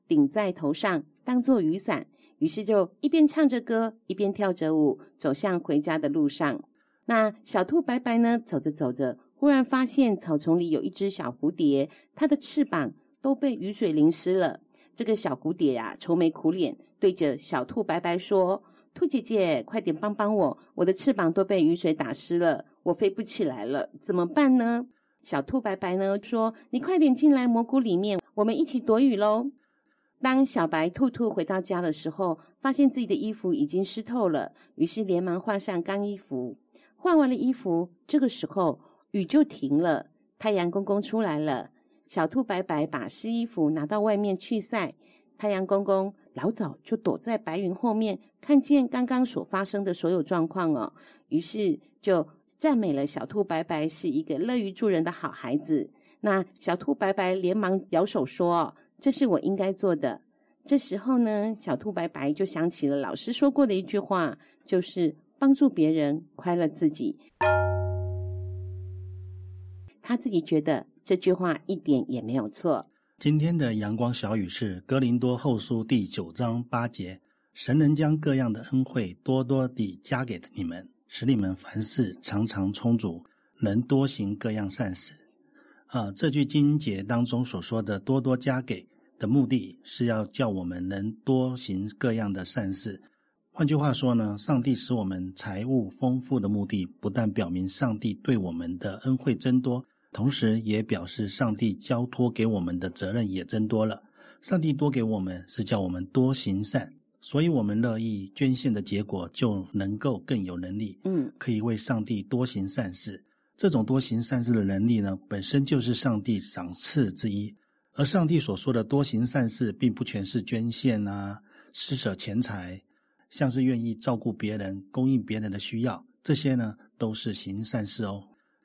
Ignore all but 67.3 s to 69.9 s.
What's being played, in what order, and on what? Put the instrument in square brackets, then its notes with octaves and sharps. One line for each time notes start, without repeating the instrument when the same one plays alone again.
[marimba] F#2 D#5 G#5 F6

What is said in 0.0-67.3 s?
顶在头上当做雨伞，于是就一边唱着歌，一边跳着舞，走向回家的路上。那小兔白白呢，走着走着，忽然发现草丛里有一只小蝴蝶，它的翅膀都被雨水淋湿了。这个小蝴蝶呀、啊，愁眉苦脸，对着小兔白白说：“兔姐姐，快点帮帮我，我的翅膀都被雨水打湿了，我飞不起来了，怎么办呢？”小兔白白呢说：“你快点进来蘑菇里面，我们一起躲雨喽。”当小白兔兔回到家的时候，发现自己的衣服已经湿透了，于是连忙换上干衣服。换完了衣服，这个时候雨就停了，太阳公公出来了。小兔白白把湿衣服拿到外面去晒。太阳公公老早就躲在白云后面，看见刚刚所发生的所有状况哦，于是就赞美了小兔白白是一个乐于助人的好孩子。那小兔白白连忙摇手说。这是我应该做的。这时候呢，小兔白白就想起了老师说过的一句话，就是帮助别人，快乐自己。